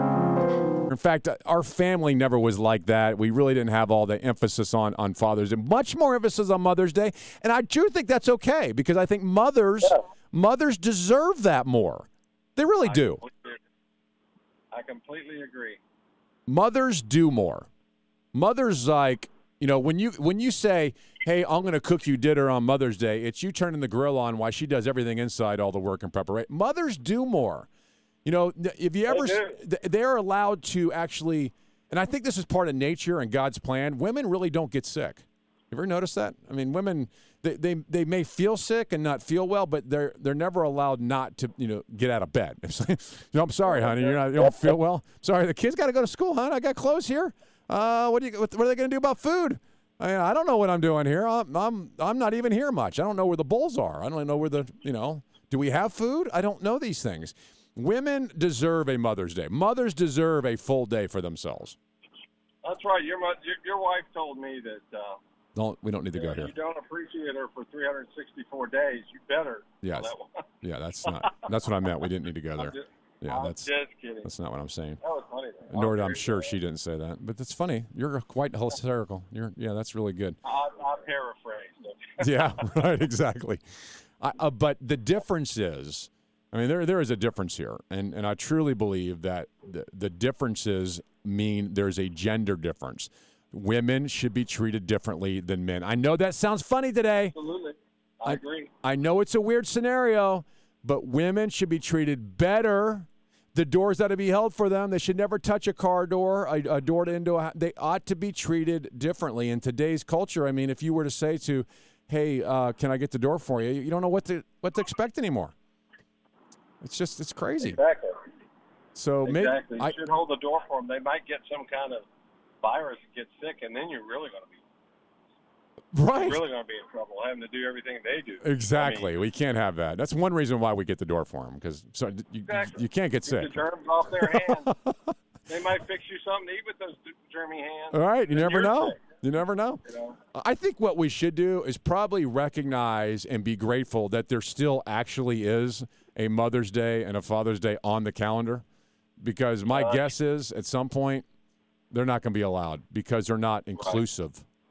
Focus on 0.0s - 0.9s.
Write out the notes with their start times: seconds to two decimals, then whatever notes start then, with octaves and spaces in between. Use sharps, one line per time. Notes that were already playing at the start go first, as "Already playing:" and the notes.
Already playing: C#3 G#3 C4 C5
0.14 F3
0.36 B3 C5
0.60 D#3